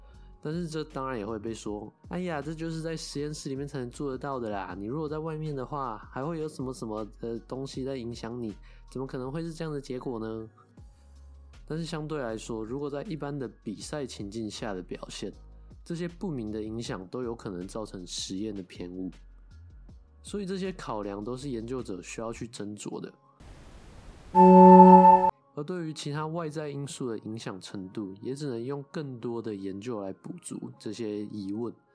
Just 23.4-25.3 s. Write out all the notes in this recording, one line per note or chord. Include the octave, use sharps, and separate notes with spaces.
F#3 A5